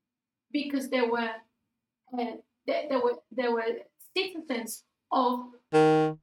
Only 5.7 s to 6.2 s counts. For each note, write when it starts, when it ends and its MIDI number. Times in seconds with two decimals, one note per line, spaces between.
5.74 6.07 51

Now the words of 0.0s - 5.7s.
because they were uh, they, they were they were citizens of